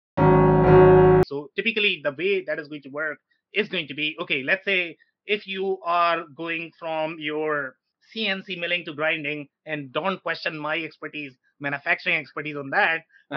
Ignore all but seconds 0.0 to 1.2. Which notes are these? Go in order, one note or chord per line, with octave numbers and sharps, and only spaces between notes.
G#1 G#2 F#3 C#4
G#1 G#2 F#3 C#4